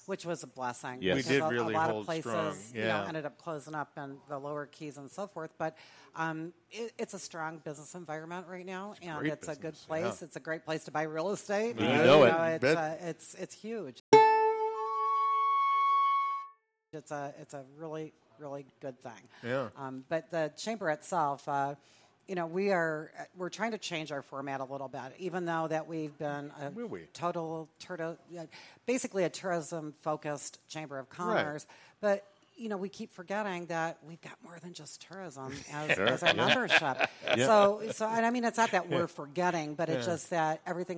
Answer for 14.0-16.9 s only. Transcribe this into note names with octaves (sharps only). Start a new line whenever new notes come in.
A4
C#6